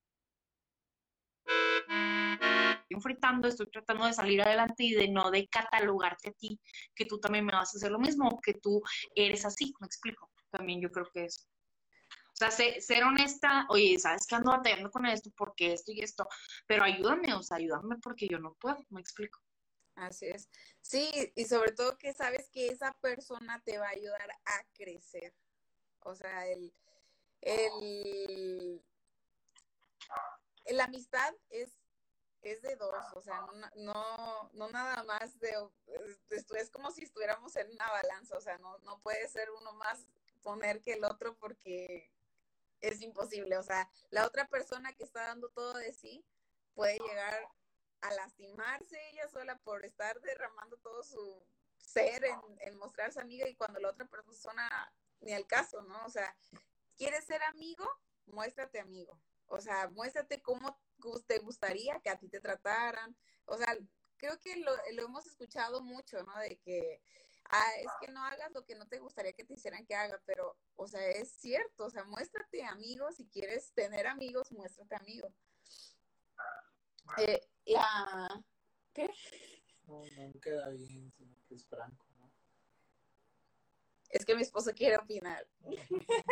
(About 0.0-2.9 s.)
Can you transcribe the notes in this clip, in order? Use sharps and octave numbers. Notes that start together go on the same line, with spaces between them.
E4 A4 B4 C5
G#3 E4
A3 C#4 F4 F#4 A#4 D#5